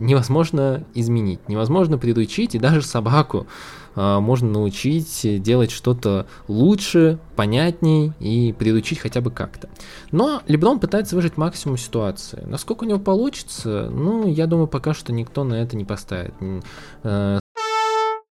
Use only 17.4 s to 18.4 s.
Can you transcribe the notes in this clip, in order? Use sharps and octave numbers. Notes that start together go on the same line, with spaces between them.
A4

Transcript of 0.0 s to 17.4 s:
невозможно изменить, невозможно приручить, и даже собаку а, можно научить делать что-то лучше, понятней и приручить хотя бы как-то. Но Леброн пытается выжать максимум ситуации. Насколько у него получится, ну, я думаю, пока что никто на это не поставит э,